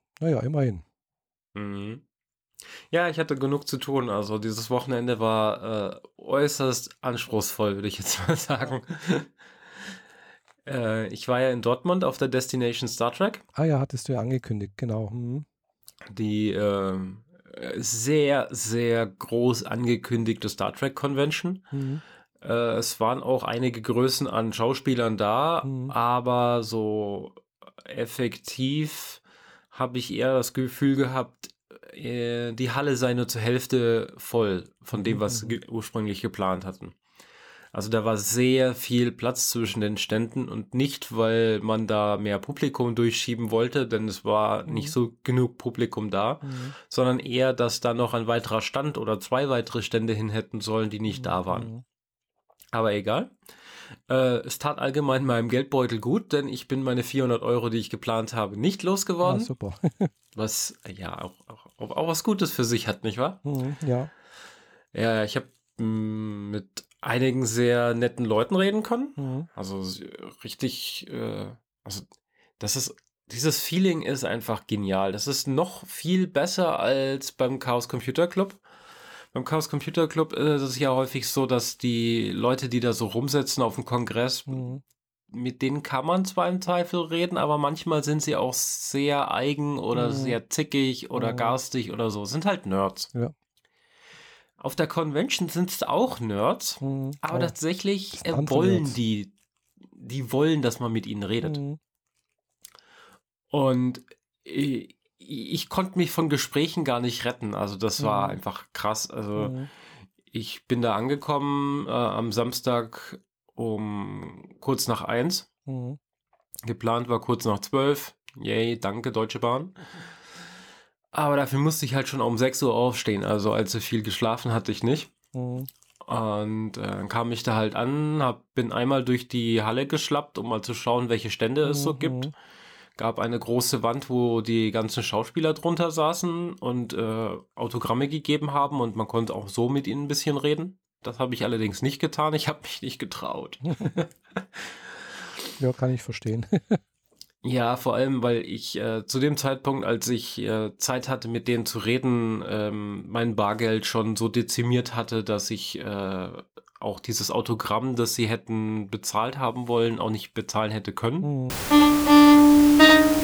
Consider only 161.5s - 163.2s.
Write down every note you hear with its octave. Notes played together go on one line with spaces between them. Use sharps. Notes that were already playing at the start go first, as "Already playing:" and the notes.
D4
D4
D#4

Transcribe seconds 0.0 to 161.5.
naja, immerhin. Mhm. Ja, ich hatte genug zu tun. Also dieses Wochenende war äh, äußerst anspruchsvoll, würde ich jetzt mal sagen. äh, ich war ja in Dortmund auf der Destination Star Trek. Ah ja, hattest du ja angekündigt, genau. Mhm. Die äh, sehr, sehr groß angekündigte Star Trek Convention. Mhm. Äh, es waren auch einige Größen an Schauspielern da, mhm. aber so effektiv habe ich eher das Gefühl gehabt, äh, die Halle sei nur zur Hälfte voll von dem, was mhm. ursprünglich geplant hatten. Also da war sehr viel Platz zwischen den Ständen und nicht, weil man da mehr Publikum durchschieben wollte, denn es war mhm. nicht so genug Publikum da, mhm. sondern eher, dass da noch ein weiterer Stand oder zwei weitere Stände hin hätten sollen, die nicht mhm. da waren. Aber egal. Äh, es tat allgemein meinem Geldbeutel gut, denn ich bin meine 400 Euro, die ich geplant habe, nicht losgeworden. Ah, super. was ja auch, auch, auch, was Gutes für sich hat, nicht wahr? Mhm, ja. Ja, ich habe mm, mit einigen sehr netten Leuten reden können. Mhm. Also richtig, äh, also das ist dieses Feeling ist einfach genial. Das ist noch viel besser als beim Chaos Computer Club. Beim Chaos Computer Club ist es ja häufig so, dass die Leute, die da so rumsetzen auf dem Kongress, mhm. mit denen kann man zwar im Zweifel reden, aber manchmal sind sie auch sehr eigen oder mhm. sehr zickig oder mhm. garstig oder so. Sind halt Nerds. Ja. Auf der Convention sind es auch Nerds, mhm. aber ja. tatsächlich äh, wollen Nerds. die, die wollen, dass man mit ihnen redet. Mhm. Und äh, ich konnte mich von Gesprächen gar nicht retten. Also das war mhm. einfach krass. Also mhm. ich bin da angekommen äh, am Samstag um kurz nach eins. Mhm. Geplant war kurz nach zwölf. Yay, danke Deutsche Bahn. Aber dafür musste ich halt schon um 6 Uhr aufstehen. Also allzu viel geschlafen hatte ich nicht. Mhm. Und äh, dann kam ich da halt an, hab, bin einmal durch die Halle geschlappt, um mal zu schauen, welche Stände es so gibt. Gab eine große Wand, wo die ganzen Schauspieler drunter saßen und äh, Autogramme gegeben haben und man konnte auch so mit ihnen ein bisschen reden. Das habe ich allerdings nicht getan. Ich habe mich nicht getraut. ja, kann ich verstehen. ja, vor allem, weil ich äh, zu dem Zeitpunkt, als ich äh, Zeit hatte, mit denen zu reden, ähm, mein Bargeld schon so dezimiert hatte, dass ich äh, auch dieses Autogramm, das sie hätten bezahlt haben wollen, auch nicht bezahlen hätte können.